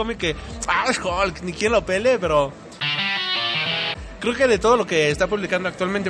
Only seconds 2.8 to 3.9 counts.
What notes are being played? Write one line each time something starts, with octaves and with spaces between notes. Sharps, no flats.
D3
G3
F#4
F4 D5
D#3
E3 G#3